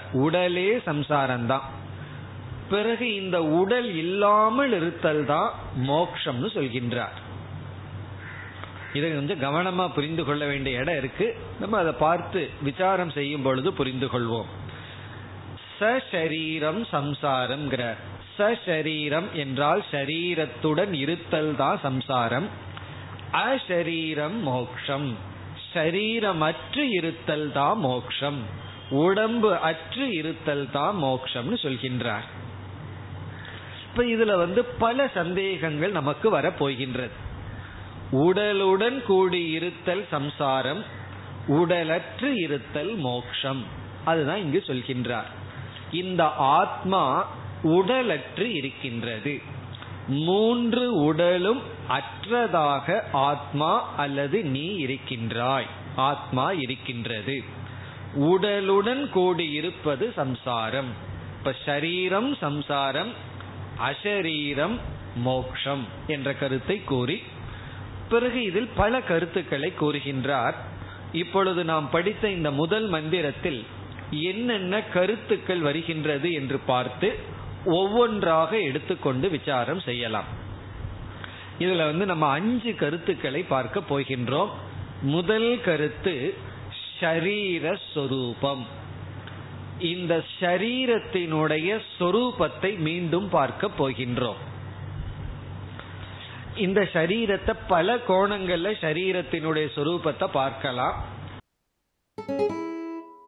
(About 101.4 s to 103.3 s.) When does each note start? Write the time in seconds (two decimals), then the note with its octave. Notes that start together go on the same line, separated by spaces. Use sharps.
102.18 A4
102.28 C#4
102.39 G#4
102.49 E4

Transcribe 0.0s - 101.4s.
உடலே சம்சாரம் தான் பிறகு இந்த உடல் இல்லாமல் இருத்தல் தான் மோக்ஷம்னு சொல்கின்றார். இதை கொஞ்சம் கவனமா புரிந்து கொள்ள வேண்டிய இடம் இருக்கு. நம்ம அதை பார்த்து விசாரம் செய்யும் பொழுது புரிந்து கொள்வோம். சரீரம் சம்சாரம்ங்கிறார். சரீரம் என்றால் ஷரீரத்துடன் இருத்தல் தான் சம்சாரம். அஷரீரம் மோக்ஷம். ஷரீரமற்று இருத்தல் தான் மோக்ஷம். உடம்பு அற்று இருத்தல் தான் மோக்ஷம்னு சொல்கின்றார். இப்ப இதுல வந்து பல சந்தேகங்கள் நமக்கு வர போகின்றது உடலுடன் கூடி இருத்தல் சம்சாரம் உடலற்று இருத்தல் மோக்ஷம். அதுதான் இங்கு சொல்கின்றார். இந்த ஆத்மா உடலற்று இருக்கின்றது. மூன்று உடலும் அற்றதாக ஆத்மா அல்லது நீ இருக்கின்றாய். ஆத்மா இருக்கின்றது. உடலுடன் கூடி இருப்பது சம்சாரம். இப்ப சரீரம் சம்சாரம் அஷரீரம் மோக்ஷம் என்ற கருத்தை கூறி பிறகு இதில் பல கருத்துக்களை கூறுகின்றார். இப்பொழுது நாம் படித்த இந்த முதல் மந்திரத்தில் என்னென்ன கருத்துக்கள் வருகின்றது என்று பார்த்து ஒவ்வொன்றாக எடுத்துக்கொண்டு விசாரம் செய்யலாம். இதில் வந்து நம்ம அஞ்சு கருத்துக்களை பார்க்க போகின்றோம். முதல் கருத்து ஷரீரஸ்வரூபம். இந்த ஷரீரத்தினுடைய சொரூபத்தை மீண்டும் பார்க்க போகின்றோம். இந்த சரீரத்தை பல கோணங்கள்ல சரீரத்தினுடைய சொரூபத்தை பார்க்கலாம்.